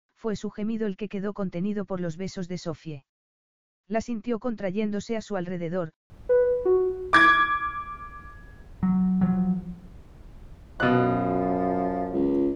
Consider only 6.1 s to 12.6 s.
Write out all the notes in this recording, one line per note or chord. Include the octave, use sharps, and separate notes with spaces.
B4
F#4
D6 G#6
F#3
F3 F#3
F#2 B2 F3 F#6
C#2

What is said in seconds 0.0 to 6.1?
fue su gemido el que quedó contenido por los besos de Sofie. La sintió contrayéndose a su alrededor,